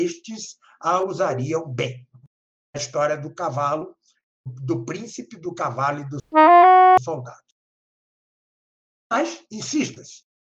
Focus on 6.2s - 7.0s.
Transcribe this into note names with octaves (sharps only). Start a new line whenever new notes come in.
D#4
F4
F#4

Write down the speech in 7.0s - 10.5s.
soldado. Mas, insista-se,